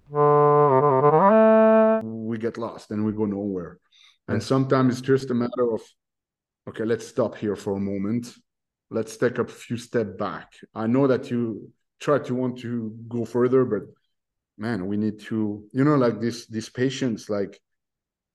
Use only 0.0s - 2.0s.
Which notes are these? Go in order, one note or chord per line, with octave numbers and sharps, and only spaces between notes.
D3
C3
D3
C3
D3
D#3
G3
A3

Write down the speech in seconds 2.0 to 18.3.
we get lost and we go nowhere. And sometimes it's just a matter of okay let's stop here for a moment. Let's take a few step back. I know that you try to want to go further but man we need to you know like this these patients like